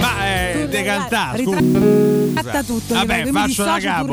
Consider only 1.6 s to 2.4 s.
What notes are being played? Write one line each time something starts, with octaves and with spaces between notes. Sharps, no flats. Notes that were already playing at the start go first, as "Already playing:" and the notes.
Already playing: D3 F#3 B3 D#4 F#4
G3
G#3